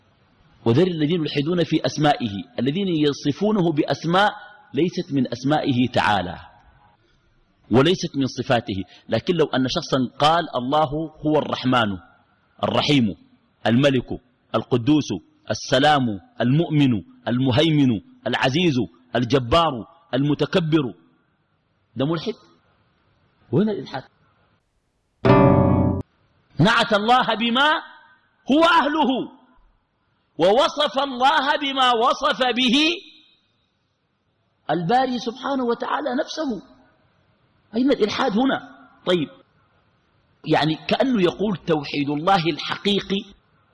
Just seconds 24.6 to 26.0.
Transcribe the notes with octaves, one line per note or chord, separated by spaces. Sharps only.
F#1 B1 C3 G3 C#4 D4